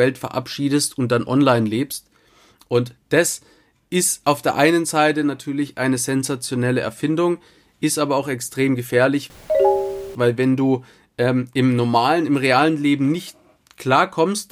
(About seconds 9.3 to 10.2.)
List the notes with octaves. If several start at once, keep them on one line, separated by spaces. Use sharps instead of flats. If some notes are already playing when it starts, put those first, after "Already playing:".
G4 C#5 D#5 G#5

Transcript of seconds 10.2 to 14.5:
weil wenn du ähm, im normalen, im realen Leben nicht klarkommst,